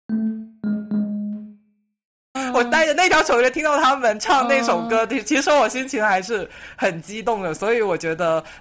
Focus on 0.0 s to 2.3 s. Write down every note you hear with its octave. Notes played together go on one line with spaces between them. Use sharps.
A3
G#3
G#3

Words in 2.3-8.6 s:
我戴着那条手链听到他们唱那首歌，其实我心情还是很激动的。所以我觉得，